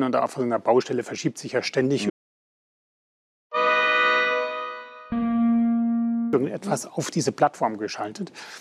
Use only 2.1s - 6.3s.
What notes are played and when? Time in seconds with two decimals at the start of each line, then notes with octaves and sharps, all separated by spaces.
3.54 B4 D#5 D6
5.12 A#3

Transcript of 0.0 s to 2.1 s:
und auf einer Baustelle verschiebt sich ja ständig mhm.